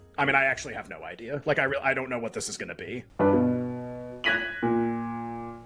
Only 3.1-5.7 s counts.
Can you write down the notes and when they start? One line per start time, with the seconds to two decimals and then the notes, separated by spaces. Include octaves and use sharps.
3.19 G2 D4 B4
3.33 B2
4.24 F#6 G#6 A#6 B6 D#7 F#7
4.63 A#2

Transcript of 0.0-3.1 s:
I mean, I actually have no idea. Like, I re- I don't know what this is going to be.